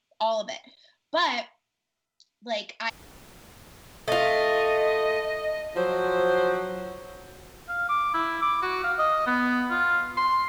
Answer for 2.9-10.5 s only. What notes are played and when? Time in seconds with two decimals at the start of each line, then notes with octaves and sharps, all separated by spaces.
4.08 A3 F4 D#5
5.75 F3 F#3 C5
7.69 F5
7.89 D6
8.14 E4
8.42 D6
8.63 F#4
8.84 F5
8.99 D#5
9.27 B3
9.71 F4
10.17 C6